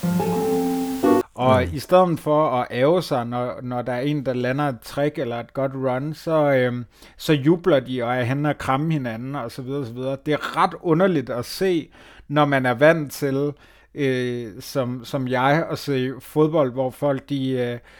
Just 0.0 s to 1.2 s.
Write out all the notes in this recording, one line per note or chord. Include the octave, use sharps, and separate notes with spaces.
F3
A4 G#5
C4
B3 D4 F4 F#4 A#4